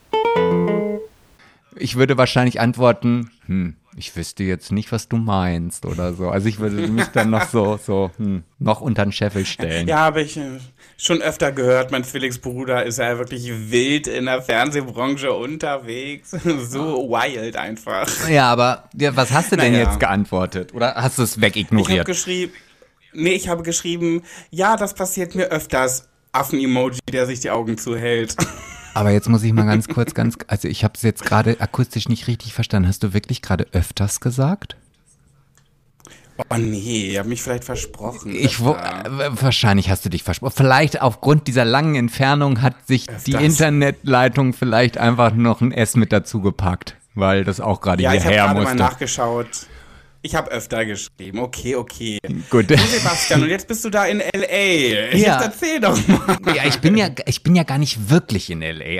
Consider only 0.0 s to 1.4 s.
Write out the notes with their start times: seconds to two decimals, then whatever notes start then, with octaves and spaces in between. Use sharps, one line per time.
0.13 A4
0.25 A#4
0.36 F2 A4 B4
0.51 F3
0.68 G#3